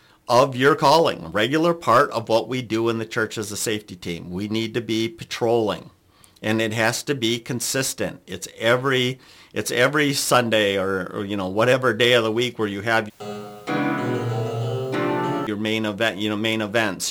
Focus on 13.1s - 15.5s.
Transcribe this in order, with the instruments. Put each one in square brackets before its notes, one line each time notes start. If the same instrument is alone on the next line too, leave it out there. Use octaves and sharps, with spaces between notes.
[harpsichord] G#2
[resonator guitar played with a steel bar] C#3 E3 G#3 B3 D4
[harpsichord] B2
A#2
A2
A#2
C3
[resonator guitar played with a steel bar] A#2 F3 A3 D4
[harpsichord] C#3